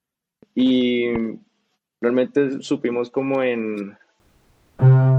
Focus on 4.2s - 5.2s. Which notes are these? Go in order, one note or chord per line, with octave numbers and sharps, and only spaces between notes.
C3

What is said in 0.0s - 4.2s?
Y realmente supimos como en